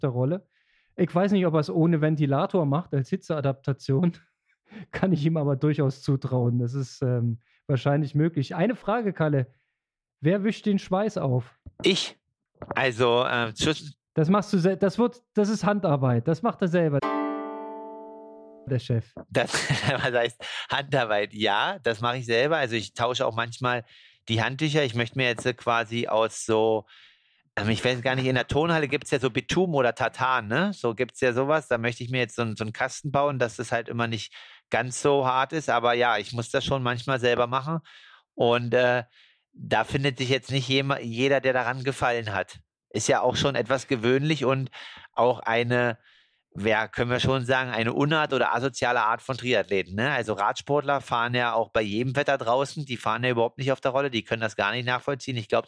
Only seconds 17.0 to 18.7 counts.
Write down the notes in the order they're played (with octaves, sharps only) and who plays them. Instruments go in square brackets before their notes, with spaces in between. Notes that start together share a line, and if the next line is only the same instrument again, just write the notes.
[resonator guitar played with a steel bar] G#3 A3 D4 G4 E5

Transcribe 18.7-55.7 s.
der Chef. Das, was heißt Handarbeit? Ja, das mache ich selber. Also ich tausche auch manchmal die Handtücher. Ich möchte mir jetzt quasi aus so Ähm, ich weiß gar nicht, in der Tonhalle gibt es ja so Bitum oder Tartan, ne? So gibt es ja sowas. Da möchte ich mir jetzt so, so einen Kasten bauen, dass das halt immer nicht ganz so hart ist. Aber ja, ich muss das schon manchmal selber machen. Und äh, da findet sich jetzt nicht jeder, der daran gefallen hat. Ist ja auch schon etwas gewöhnlich und auch eine, wer können wir schon sagen, eine unart oder asoziale Art von Triathleten. Ne? Also Radsportler fahren ja auch bei jedem Wetter draußen, die fahren ja überhaupt nicht auf der Rolle, die können das gar nicht nachvollziehen. Ich glaube,